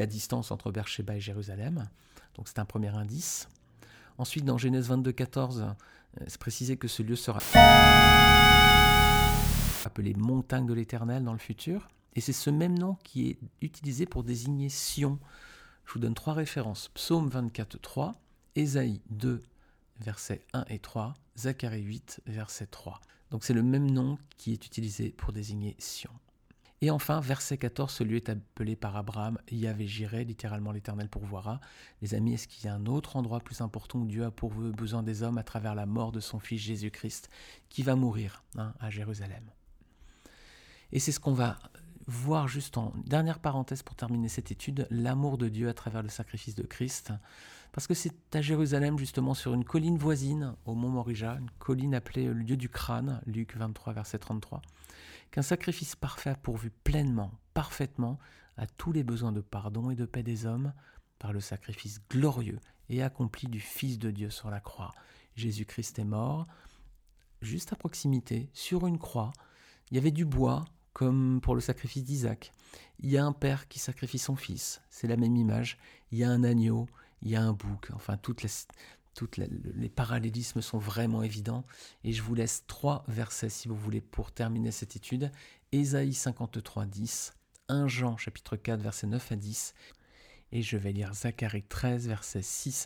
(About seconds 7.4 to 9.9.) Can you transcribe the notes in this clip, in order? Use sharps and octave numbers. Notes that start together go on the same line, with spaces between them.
D1 C#2 A#3 G#4 D#5 F5 F#5 A#5